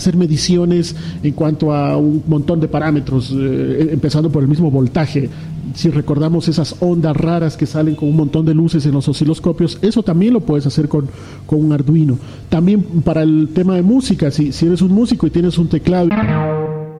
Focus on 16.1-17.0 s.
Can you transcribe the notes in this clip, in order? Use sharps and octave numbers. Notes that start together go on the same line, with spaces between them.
G#3
A3
G#2
D#3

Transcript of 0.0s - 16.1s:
hacer mediciones en cuanto a un montón de parámetros. Eh, empezando por el mismo voltaje. Si recordamos esas ondas raras que salen con un montón de luces en los osciloscopios, eso también lo puedes hacer con, con un Arduino. También para el tema de música, si, si eres un músico y tienes un teclado